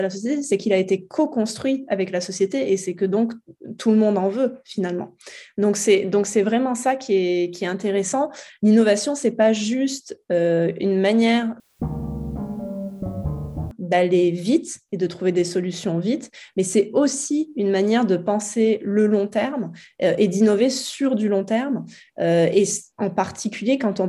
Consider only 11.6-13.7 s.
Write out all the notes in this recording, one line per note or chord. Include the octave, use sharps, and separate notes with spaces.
C#2 D#3 A#3
G3 G#3 A#3 C4
G3
G2 F#3
D2 D3 D#3
D#2 A2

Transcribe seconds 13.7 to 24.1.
d'aller vite et de trouver des solutions vite, mais c'est aussi une manière de penser le long terme euh, et d'innover sur du long terme et en particulier quand on